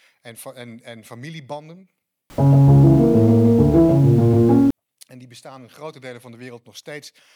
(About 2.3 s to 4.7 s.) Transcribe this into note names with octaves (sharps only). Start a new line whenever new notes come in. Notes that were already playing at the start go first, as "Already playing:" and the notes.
C#3
C#3
C#2
E3
A#3
A2
A#3
A#3
D2
E3
C#3
A#2
A#2
A#2
C#4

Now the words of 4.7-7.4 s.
En die bestaan in grote delen van de wereld nog steeds